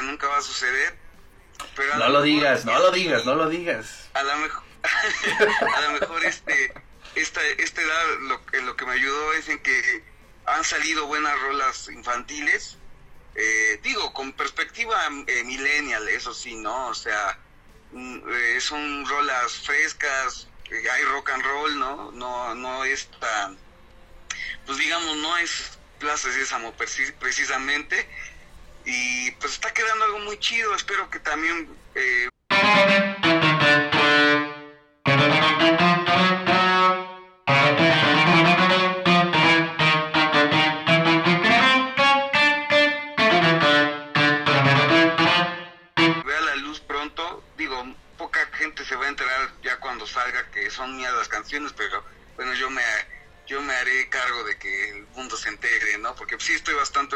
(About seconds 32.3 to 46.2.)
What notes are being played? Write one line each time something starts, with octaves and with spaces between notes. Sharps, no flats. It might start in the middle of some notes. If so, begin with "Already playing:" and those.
G3
G#3
G3
G3
E3
D#3
D3
D#3
D3
C#3
D3
D#3
D#3
E3
F3
F3
F#3
F3
F#3
C#3
D3
E3
D#3
D3
D#3
F3
E3
F3
F#3
F#3
F3
D#3
E3
D#3
D#3
D3
D#3
E3
E3
F3
A3
A#3
B3
C4
C#4
D4
D4
A3
F3
E3
D3
D3
D3
C#3
C#3
D3
E3
E3
F3
E3